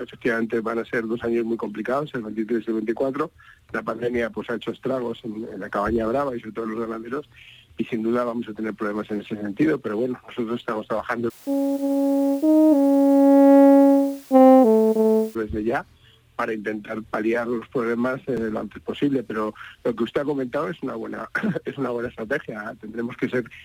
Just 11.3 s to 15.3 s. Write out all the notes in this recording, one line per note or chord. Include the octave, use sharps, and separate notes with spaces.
C#4
C#4
D#4
C#4
C4
A3
A3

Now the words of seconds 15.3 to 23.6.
desde ya para intentar paliar los problemas eh, lo antes posible. Pero lo que usted ha comentado es una buena es una buena estrategia. Tendremos que ser